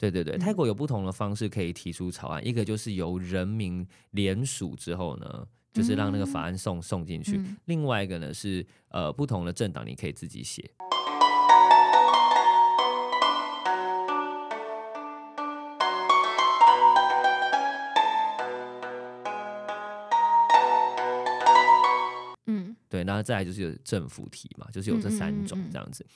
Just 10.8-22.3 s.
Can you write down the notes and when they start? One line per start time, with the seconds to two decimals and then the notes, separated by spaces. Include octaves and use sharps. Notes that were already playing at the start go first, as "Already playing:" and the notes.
Already playing: F#3
10.92 C6
11.07 D3
11.21 B5
11.49 F#3 A#5
11.71 A5
11.93 B3 A#5
12.08 C#6
12.14 C6
12.31 A5
12.35 F#3 A#5
12.78 B3 C6
13.12 B5
13.22 D4 C6
13.65 F#3
14.08 D4
14.51 A3
14.95 D4
15.38 D4
15.80 F#3 C6
16.09 C#6
16.24 A3
16.38 C6
16.61 A#5
16.67 B2 B5
16.96 G5
17.10 B2
17.24 G5
17.42 G5
17.52 C#4 G#5
17.96 G#3 A5
18.39 B2
18.82 B2
19.25 G#3
19.68 G#3
20.11 G#3 A#5
20.50 A#5
20.54 B2 A5
20.97 B2
21.26 A5
21.40 B2
21.46 A#5
21.55 B5
21.84 B2 C#6